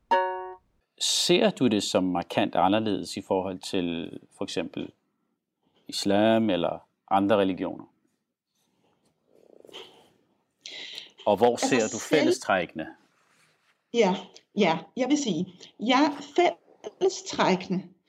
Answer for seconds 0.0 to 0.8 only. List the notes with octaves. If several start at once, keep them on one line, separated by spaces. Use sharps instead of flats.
F#4 C#5 A#5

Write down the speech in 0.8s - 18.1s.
ser du det som markant anderledes i forhold til for eksempel islam eller andre religioner? Og hvor altså ser du fællestrækkene? Ja, ja, jeg vil sige, ja, fællestrækkene,